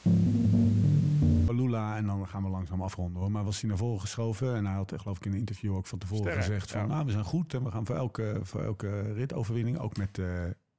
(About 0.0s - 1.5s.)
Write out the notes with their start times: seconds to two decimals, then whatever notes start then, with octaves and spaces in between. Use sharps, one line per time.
0.06 G#2 F3 G#3
0.26 G#2 B3
0.35 A#3
0.44 G#2 G#3
0.53 F#3 A#3
0.64 G#2
0.83 D3
1.03 D3
1.22 F2 A#3 D4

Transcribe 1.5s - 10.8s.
Lula, en dan gaan we langzaam afronden hoor. Maar was hij naar voren geschoven en hij had, eh, geloof ik, in een interview ook van tevoren Sterk, gezegd: van ja. nou, we zijn goed en we gaan voor elke, voor elke ritoverwinning, ook met eh,